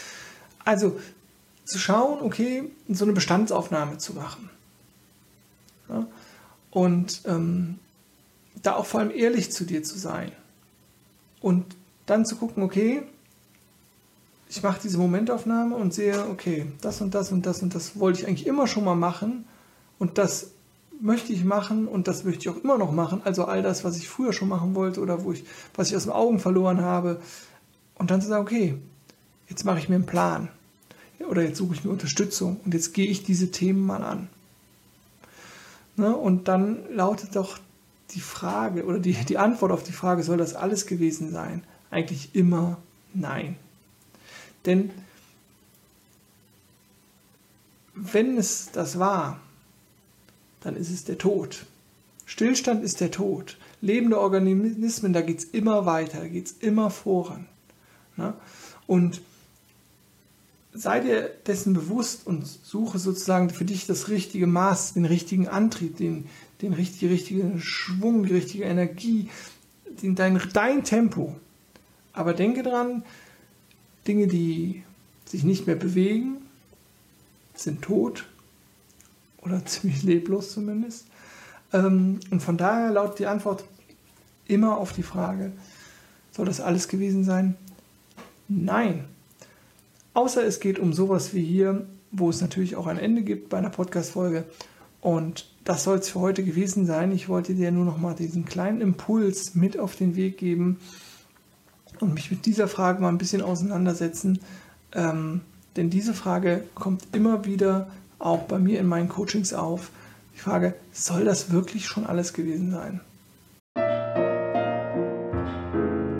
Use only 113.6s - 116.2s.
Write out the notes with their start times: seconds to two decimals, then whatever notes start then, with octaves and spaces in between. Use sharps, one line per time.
113.76 A#2 D5 E5
114.15 F3 A#3 C#5 D#5
114.54 A#2 D#5 F5
114.94 F3 A#3
115.33 F2
115.73 C#3 E3 A3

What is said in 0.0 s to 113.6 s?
Also zu schauen, okay, so eine Bestandsaufnahme zu machen. Ja? Und ähm, da auch vor allem ehrlich zu dir zu sein. Und dann zu gucken, okay, ich mache diese Momentaufnahme und sehe, okay, das und das und das und das wollte ich eigentlich immer schon mal machen und das möchte ich machen und das möchte ich auch immer noch machen. Also all das, was ich früher schon machen wollte oder wo ich, was ich aus den Augen verloren habe. Und dann zu sagen, okay, jetzt mache ich mir einen Plan. Oder jetzt suche ich mir Unterstützung und jetzt gehe ich diese Themen mal an. Ne? Und dann lautet doch die Frage oder die, die Antwort auf die Frage, soll das alles gewesen sein? Eigentlich immer nein. Denn wenn es das war, dann ist es der Tod. Stillstand ist der Tod. Lebende Organismen, da geht es immer weiter, da geht es immer voran. Ne? Und sei dir dessen bewusst und suche sozusagen für dich das richtige Maß, den richtigen Antrieb, den, den richtigen, richtigen Schwung, die richtige Energie, den, dein, dein Tempo. Aber denke dran, Dinge, die sich nicht mehr bewegen, sind tot oder ziemlich leblos zumindest. Ähm, und von daher lautet die Antwort immer auf die Frage, soll das alles gewesen sein? Nein. Außer es geht um sowas wie hier, wo es natürlich auch ein Ende gibt bei einer Podcast-Folge. Und das soll es für heute gewesen sein. Ich wollte dir nur noch mal diesen kleinen Impuls mit auf den Weg geben und mich mit dieser Frage mal ein bisschen auseinandersetzen. Ähm, denn diese Frage kommt immer wieder auch bei mir in meinen Coachings auf. Die Frage, soll das wirklich schon alles gewesen sein?